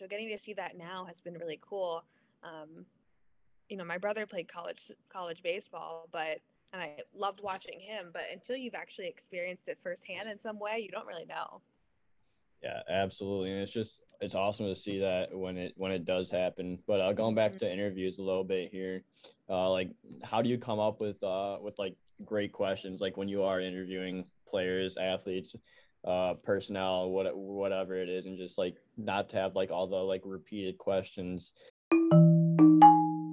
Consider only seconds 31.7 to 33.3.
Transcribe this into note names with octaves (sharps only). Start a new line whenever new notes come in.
E4
E3
D#4
G#5